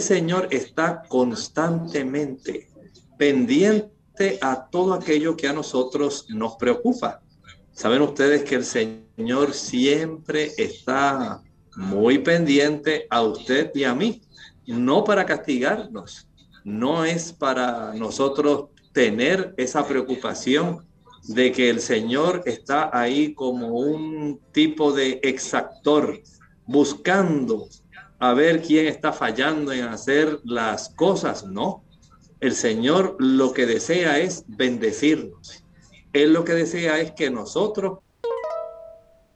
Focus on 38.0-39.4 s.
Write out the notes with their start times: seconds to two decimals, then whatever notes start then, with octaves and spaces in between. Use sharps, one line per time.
38.24 A#4
38.31 C5
38.37 B5
38.44 D#5
38.50 E5